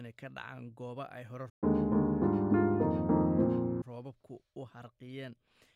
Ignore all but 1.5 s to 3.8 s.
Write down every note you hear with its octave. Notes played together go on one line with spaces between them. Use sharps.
D#2 D3 G#3
D#2 D3 G#3
G#2 G3 D4 F4
G#2 G3 D4 F4
F2 D#3 A#3 D#4
F2 D#3 A#3 D#4
A#2 F3 C4